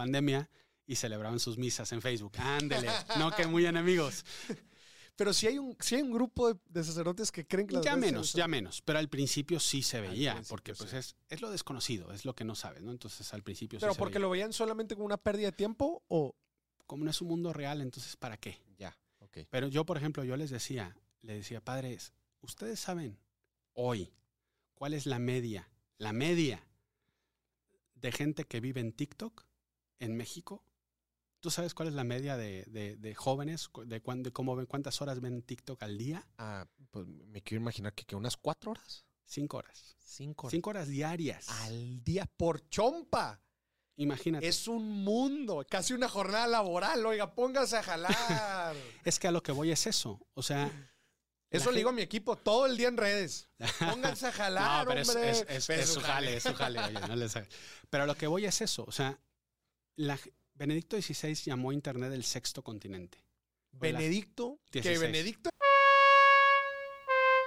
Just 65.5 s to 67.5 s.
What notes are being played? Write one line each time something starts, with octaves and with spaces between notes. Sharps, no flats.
C#5
C5